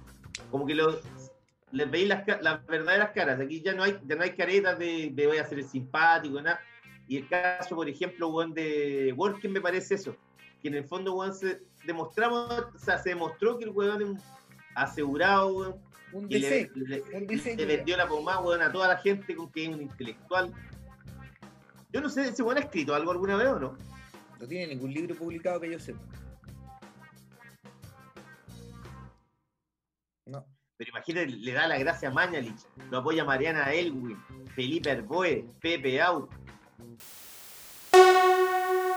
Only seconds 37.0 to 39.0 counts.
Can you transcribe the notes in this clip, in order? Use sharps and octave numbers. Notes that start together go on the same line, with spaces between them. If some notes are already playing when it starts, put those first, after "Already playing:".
F#4